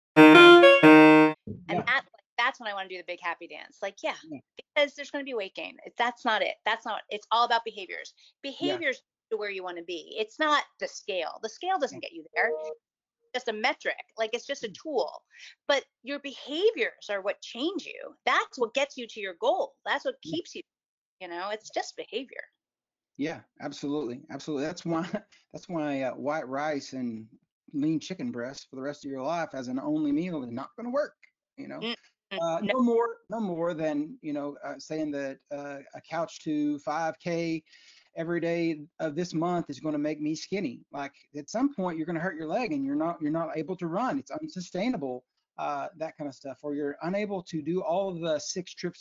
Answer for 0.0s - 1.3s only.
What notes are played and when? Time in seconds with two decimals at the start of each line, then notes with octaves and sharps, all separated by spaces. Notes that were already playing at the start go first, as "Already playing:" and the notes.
0.17 D#3
0.34 F4
0.63 C#5
0.83 D#3